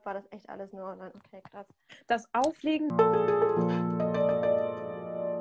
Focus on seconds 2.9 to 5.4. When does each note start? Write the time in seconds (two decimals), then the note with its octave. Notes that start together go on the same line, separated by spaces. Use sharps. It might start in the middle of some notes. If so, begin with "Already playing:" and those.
Already playing: A#2 F3
2.99 A4
3.13 G#4
3.28 G#4
3.42 A4
3.56 A#2 F3
4.00 D#5
4.14 D5
4.29 D5
4.43 D5